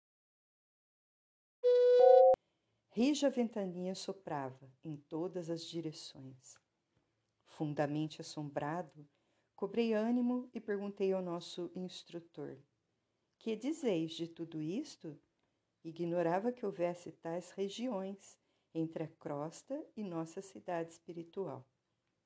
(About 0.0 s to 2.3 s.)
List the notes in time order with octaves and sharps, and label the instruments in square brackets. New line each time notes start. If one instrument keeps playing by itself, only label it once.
[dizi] B4
[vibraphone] C5 F#5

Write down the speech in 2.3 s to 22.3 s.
Rija ventania soprava em todas as direções. Fundamente assombrado, cobrei ânimo e perguntei ao nosso instrutor: Que dizeis de tudo isto? Ignorava que houvesse tais regiões entre a crosta e nossa cidade espiritual.